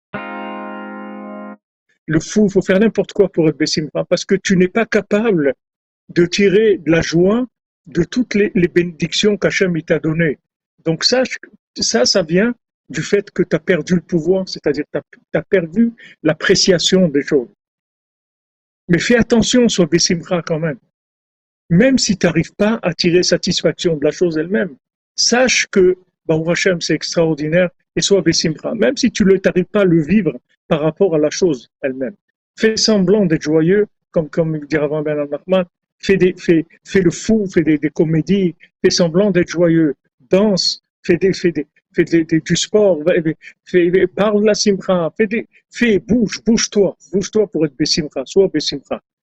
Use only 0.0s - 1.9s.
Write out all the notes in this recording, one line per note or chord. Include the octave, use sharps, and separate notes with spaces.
G#3 C4 D#4 F4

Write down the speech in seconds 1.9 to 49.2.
le fou, il faut faire n'importe quoi pour être Bessimcha, parce que tu n'es pas capable de tirer de la joie de toutes les, bénédictions qu'Hachem t'a données. Donc ça, ça, ça vient du fait que tu as perdu le pouvoir, c'est-à-dire tu as, perdu l'appréciation des choses. Mais fais attention sur Bessimcha quand même même si tu n'arrives pas à tirer satisfaction de la chose elle-même, sache que Baruch Hashem, c'est extraordinaire et sois Bessimra. Même si tu n'arrives pas à le vivre par rapport à la chose elle-même. Fais semblant d'être joyeux, comme, comme dirait avant Ben Mahmoud, fais, des, fais, fais le fou, fais des, des comédies, fais semblant d'être joyeux, danse, fais, des, fais, des, fais des, du sport, fais, parle la simcha, fais, des, fais bouge, bouge-toi, bouge-toi pour être Bessimra, sois Bessimra.